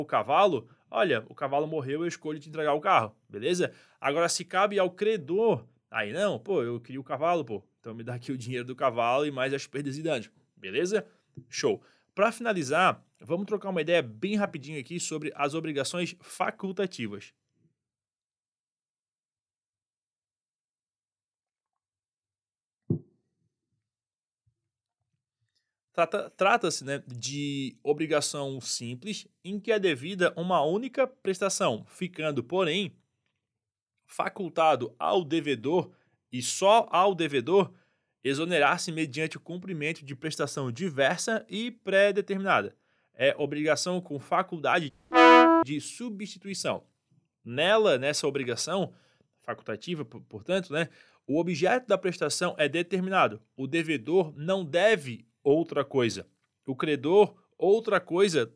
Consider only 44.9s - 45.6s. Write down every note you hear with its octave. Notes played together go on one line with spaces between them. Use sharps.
B3 E4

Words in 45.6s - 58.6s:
de substituição. Nela, nessa obrigação facultativa, portanto, né, o objeto da prestação é determinado. O devedor não deve outra coisa. O credor, outra coisa,